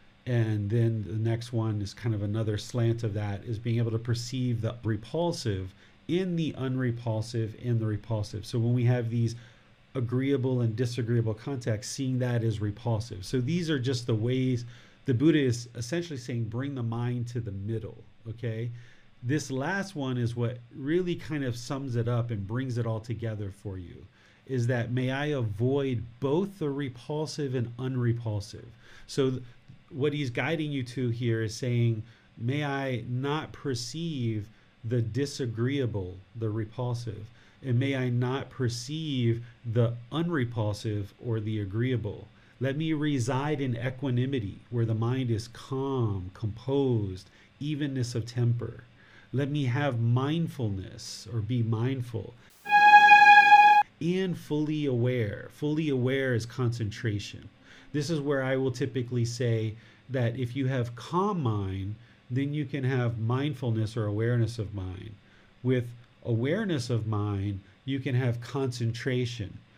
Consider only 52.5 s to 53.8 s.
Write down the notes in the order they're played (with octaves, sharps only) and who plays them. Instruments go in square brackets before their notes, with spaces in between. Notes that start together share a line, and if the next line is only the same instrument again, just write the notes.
[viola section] G#5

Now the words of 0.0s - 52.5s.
and then the next one is kind of another slant of that is being able to perceive the repulsive in the unrepulsive in the repulsive. So when we have these agreeable and disagreeable contacts, seeing that as repulsive. So these are just the ways the Buddha is essentially saying bring the mind to the middle. Okay. This last one is what really kind of sums it up and brings it all together for you is that may I avoid both the repulsive and unrepulsive. So what he's guiding you to here is saying, may I not perceive the disagreeable, the repulsive, and may I not perceive the unrepulsive or the agreeable. Let me reside in equanimity, where the mind is calm, composed, evenness of temper. Let me have mindfulness or be mindful